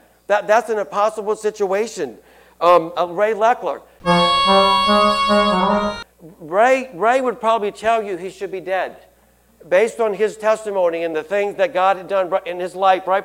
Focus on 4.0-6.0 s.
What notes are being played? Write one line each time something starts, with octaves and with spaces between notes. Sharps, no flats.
F3 C#5
G3
G#3
G#3
F#3
G3
G#3 A#4